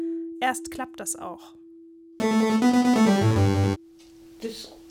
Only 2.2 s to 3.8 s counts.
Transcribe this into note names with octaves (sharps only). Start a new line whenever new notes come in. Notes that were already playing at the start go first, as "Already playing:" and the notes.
Already playing: A3
B3
B3
B3
A3
G3
A2
G2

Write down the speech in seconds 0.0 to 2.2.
Erst klappt das auch.